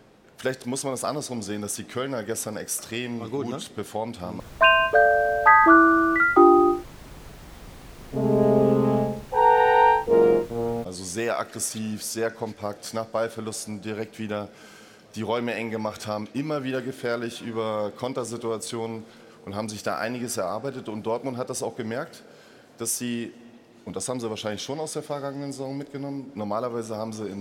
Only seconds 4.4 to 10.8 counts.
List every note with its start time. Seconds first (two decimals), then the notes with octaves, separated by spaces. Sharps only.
4.61 E5 C6 G6 D#7 F7
4.93 A4 D5 F5 G6
5.46 A5 D#6 G6 G#6 B6
5.66 E4 E5 D6 F6 F#6
6.16 F6 B6
6.36 D4 F4 G4 G5 D#6
8.14 C3 G#3 A3
9.33 A4 B4 F#5 G5 A5 A#5
10.08 F#1 G#2 F4 A#4
10.51 A#2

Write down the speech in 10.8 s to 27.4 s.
Also sehr aggressiv, sehr kompakt, nach Ballverlusten direkt wieder die Räume eng gemacht haben, immer wieder gefährlich über Kontersituationen und haben sich da einiges erarbeitet. Und Dortmund hat das auch gemerkt, dass sie, und das haben sie wahrscheinlich schon aus der vergangenen Saison mitgenommen, normalerweise haben sie in